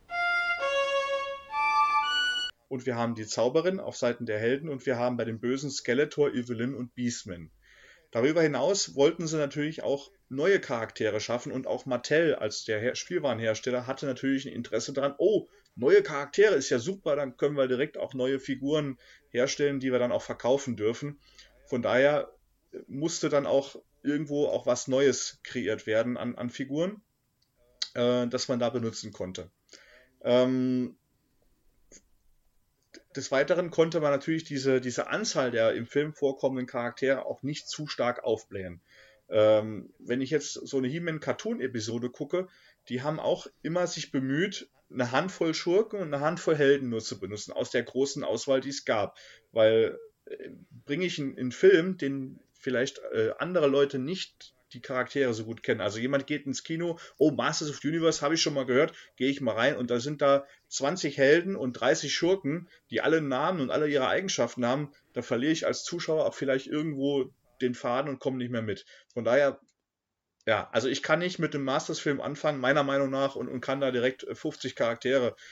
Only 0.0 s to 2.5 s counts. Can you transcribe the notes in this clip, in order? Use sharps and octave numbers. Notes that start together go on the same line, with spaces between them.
F5
C#5
A5 D6
F#6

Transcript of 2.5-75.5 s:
und wir haben die Zauberin auf Seiten der Helden und wir haben bei den Bösen Skeletor, Evelyn und Beastman. Darüber hinaus wollten sie natürlich auch neue Charaktere schaffen und auch Mattel als der Spielwarenhersteller hatte natürlich ein Interesse daran, oh, neue Charaktere ist ja super, dann können wir direkt auch neue Figuren herstellen, die wir dann auch verkaufen dürfen. Von daher musste dann auch irgendwo auch was Neues kreiert werden an, an Figuren, äh, das man da benutzen konnte. Ähm, des Weiteren konnte man natürlich diese, diese Anzahl der im Film vorkommenden Charaktere auch nicht zu stark aufblähen. Ähm, wenn ich jetzt so eine He-Man-Cartoon-Episode gucke, die haben auch immer sich bemüht, eine Handvoll Schurken und eine Handvoll Helden nur zu benutzen, aus der großen Auswahl, die es gab. Weil äh, bringe ich einen, Film, den vielleicht äh, andere Leute nicht die Charaktere so gut kennen. Also jemand geht ins Kino, oh, Masters of the Universe habe ich schon mal gehört, gehe ich mal rein und da sind da 20 Helden und 30 Schurken, die alle Namen und alle ihre Eigenschaften haben. Da verliere ich als Zuschauer auch vielleicht irgendwo den Faden und komme nicht mehr mit. Von daher ja, also ich kann nicht mit dem Masters-Film anfangen, meiner Meinung nach, und, und kann da direkt 50 Charaktere,